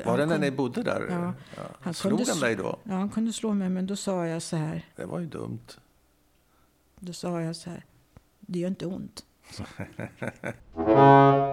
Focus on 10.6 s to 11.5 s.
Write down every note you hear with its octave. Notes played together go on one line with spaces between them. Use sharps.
E2
A2
C#3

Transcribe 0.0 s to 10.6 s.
Var det när kunde- ni bodde där? Ja. Han Slog kunde han dig då? Ja, han kunde slå mig, men då sa jag så här. Det var ju dumt. Då sa jag så här. Det gör inte ont.